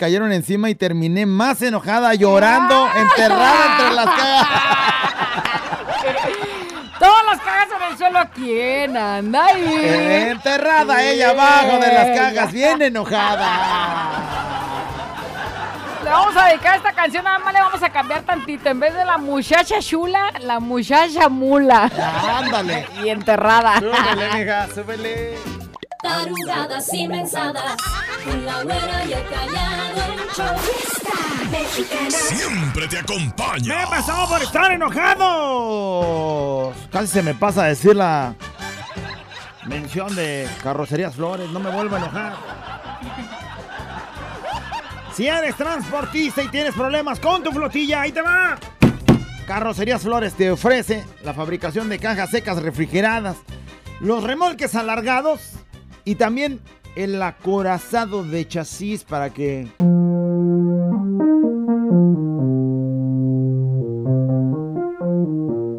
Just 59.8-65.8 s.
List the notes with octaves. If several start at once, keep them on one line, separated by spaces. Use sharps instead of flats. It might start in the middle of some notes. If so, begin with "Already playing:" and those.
Already playing: F3
A#3
G3
D#4
A#3
A#3
F3
D#3
C3
A#2
C3
C3
D#3
F4
F3
D#3
A#2